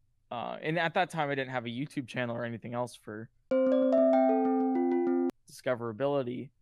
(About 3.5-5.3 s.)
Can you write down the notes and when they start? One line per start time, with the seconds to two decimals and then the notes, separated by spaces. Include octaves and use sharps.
3.51 C4 C5
3.67 C4
3.72 D5
3.82 C4
3.93 E5
3.98 C4
4.13 C4 G5
4.29 A4
4.45 C4
4.60 C4
4.75 F4
4.92 F4
5.07 C4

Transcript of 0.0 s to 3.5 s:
Uh, and at that time, I didn't have a YouTube channel or anything else for